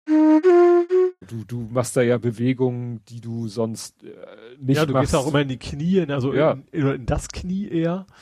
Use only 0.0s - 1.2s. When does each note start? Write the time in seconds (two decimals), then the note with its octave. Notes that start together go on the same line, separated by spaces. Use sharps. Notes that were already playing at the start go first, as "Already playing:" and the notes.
0.08 D#4
0.43 F#4
0.50 F4
0.90 F#4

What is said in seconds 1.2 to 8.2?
Du, du machst da ja Bewegungen, die du sonst äh, nicht Ja, du machst. gehst auch immer in die Knie, also ja. in, in das Knie eher.